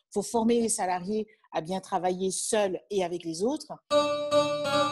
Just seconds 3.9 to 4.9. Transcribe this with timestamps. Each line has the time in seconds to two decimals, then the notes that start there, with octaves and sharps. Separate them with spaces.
3.91 D4
4.32 D4
4.65 C#4
4.73 D4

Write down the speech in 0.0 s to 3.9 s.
Il faut former les salariés à bien travailler seuls et avec les autres.